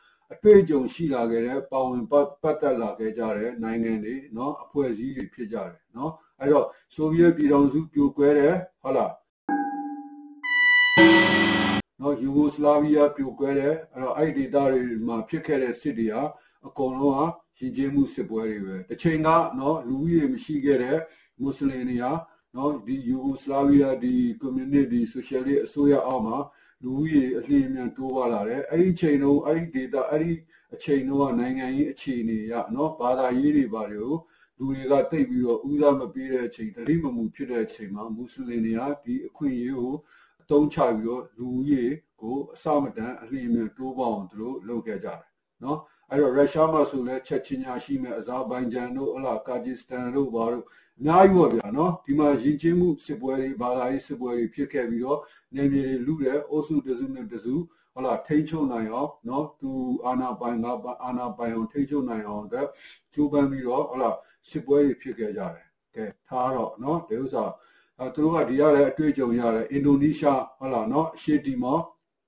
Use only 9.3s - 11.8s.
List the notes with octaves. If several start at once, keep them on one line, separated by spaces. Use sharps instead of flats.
C#4 D4
B5
G#2 F#3 E4 C#5 A#5